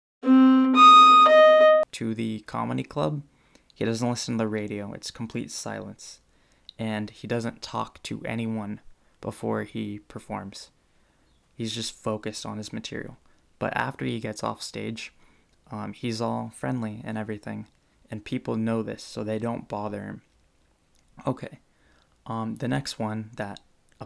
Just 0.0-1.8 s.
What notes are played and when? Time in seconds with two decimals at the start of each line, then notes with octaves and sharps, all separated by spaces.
0.24 C4
0.76 D#6
1.28 D#5